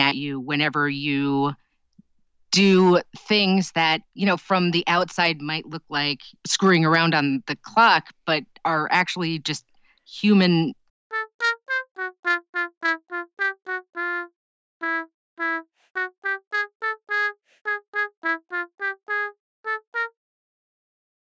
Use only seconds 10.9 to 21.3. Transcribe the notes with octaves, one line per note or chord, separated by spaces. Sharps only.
A4
A#4
C5
F#4
F4
F4
E4
F4
G4
F#4
F4
E4
E4
F#4
G4
G#4
A4
G#4
G#4
G#4
E4
F4
G4
G#4
A4
A#4